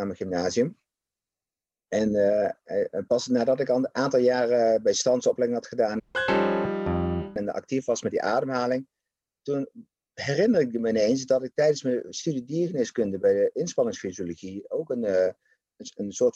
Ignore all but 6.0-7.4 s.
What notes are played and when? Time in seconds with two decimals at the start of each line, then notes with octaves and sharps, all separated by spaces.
6.15 C5 F#6 G#6
6.28 F3 G3 C#4 D#4 A4 C5
6.86 F2